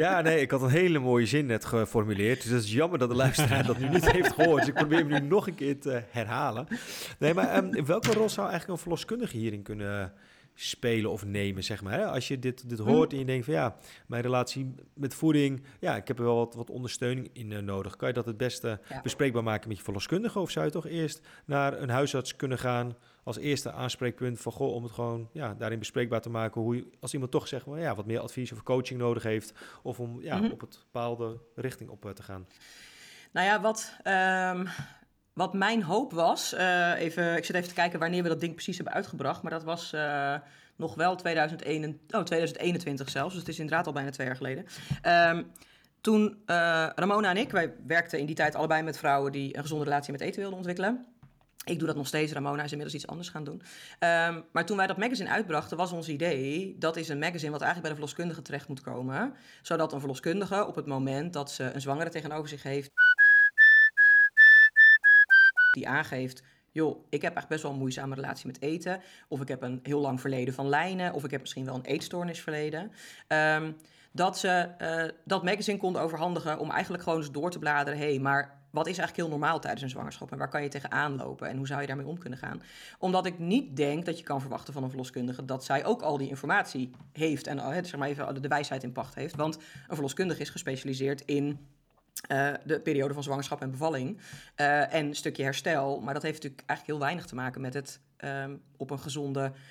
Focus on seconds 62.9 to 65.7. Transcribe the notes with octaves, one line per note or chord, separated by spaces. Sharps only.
F#6
G#6
A6
G#6
A6
A6
G#6
G6
F#6